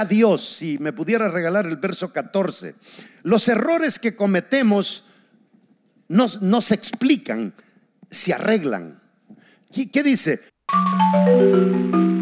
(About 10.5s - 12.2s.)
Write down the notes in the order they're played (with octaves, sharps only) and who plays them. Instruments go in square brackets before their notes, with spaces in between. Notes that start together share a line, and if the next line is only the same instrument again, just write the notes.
[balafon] C#6
F#3 D6
C#6
F#3
A5
F#3 D5
B4
B3
G4
F#3 F#4
B3
F#3 E4